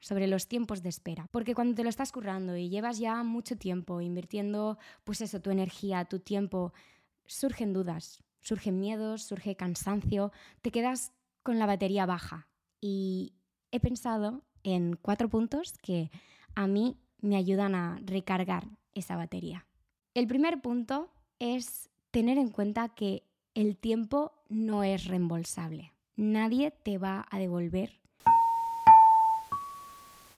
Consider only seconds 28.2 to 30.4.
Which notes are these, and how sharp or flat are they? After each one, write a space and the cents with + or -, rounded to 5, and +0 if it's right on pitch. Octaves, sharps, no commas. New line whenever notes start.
A#5 -30
A5 +15
C#6 +25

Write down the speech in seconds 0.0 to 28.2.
Sobre los tiempos de espera. Porque cuando te lo estás currando y llevas ya mucho tiempo invirtiendo, pues eso, tu energía, tu tiempo, surgen dudas, surgen miedos, surge cansancio, te quedas con la batería baja. Y he pensado en cuatro puntos que a mí me ayudan a recargar esa batería. El primer punto es tener en cuenta que el tiempo no es reembolsable. Nadie te va a devolver